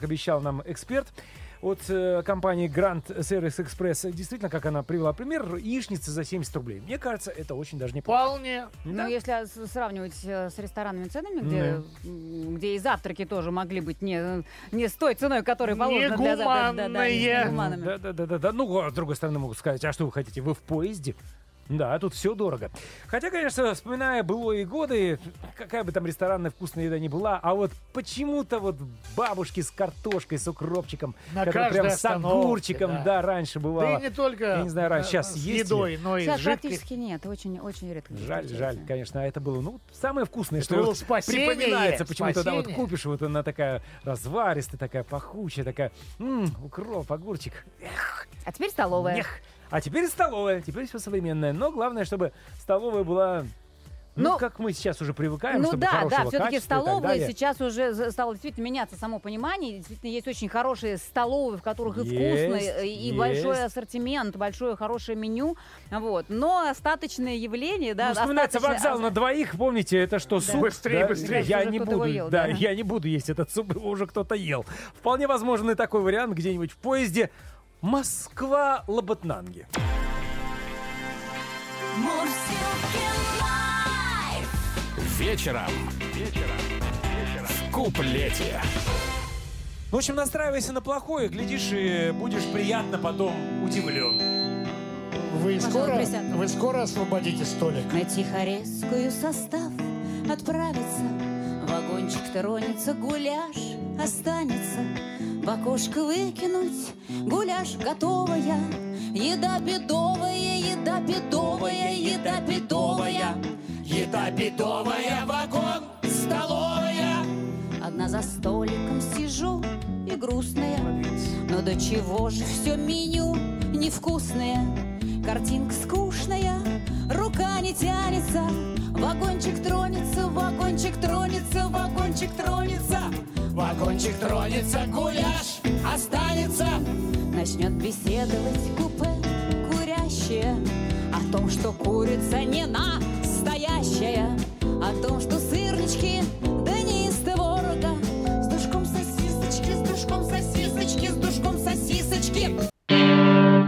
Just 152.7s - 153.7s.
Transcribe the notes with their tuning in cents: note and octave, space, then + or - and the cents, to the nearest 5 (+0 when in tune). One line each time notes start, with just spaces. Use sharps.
D3 -30 G3 +0